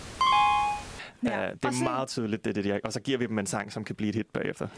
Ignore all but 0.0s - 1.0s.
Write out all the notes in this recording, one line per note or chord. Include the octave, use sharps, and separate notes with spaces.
C6
C#6
G#5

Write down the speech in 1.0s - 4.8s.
Ja. Uh, det er sådan- meget tydeligt, det det, de er. Og så giver vi dem en sang, som kan blive et hit bagefter.